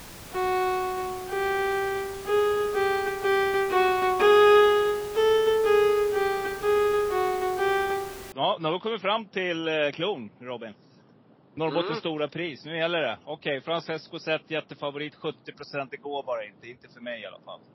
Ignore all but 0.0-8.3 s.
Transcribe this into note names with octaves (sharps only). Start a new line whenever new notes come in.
F#4
G4
G#4
G4
G4
F#4
G#4
A4
G#4
G4
G#4
F#4
G4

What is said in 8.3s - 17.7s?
Ja, nu har vi kommit fram till eh, klon, Robin. Norrbottens Mm. stora pris. Nu gäller det. Okej, Francesco Zet jättefavorit. 70 procent. Det går bara inte. Inte för mig i alla fall.